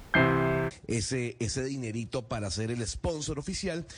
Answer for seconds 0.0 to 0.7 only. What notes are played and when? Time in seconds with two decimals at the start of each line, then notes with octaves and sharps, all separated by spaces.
0.14 C2 C3 E3 G6 C7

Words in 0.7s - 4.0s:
ese, ese dinerito para ser el sponsor oficial.